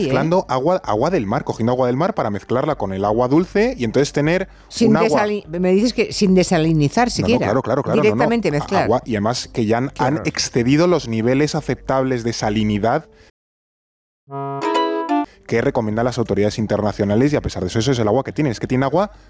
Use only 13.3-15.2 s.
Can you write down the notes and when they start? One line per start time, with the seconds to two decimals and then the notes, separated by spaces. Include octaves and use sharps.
14.30 C#3
14.62 A3 D#4 E4 G#4 A#4
14.74 C#4 B4 B5
15.09 D4 F4 F5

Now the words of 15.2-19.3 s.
que recomiendan las autoridades internacionales y a pesar de eso, eso es el agua que tienen. Es que tienen agua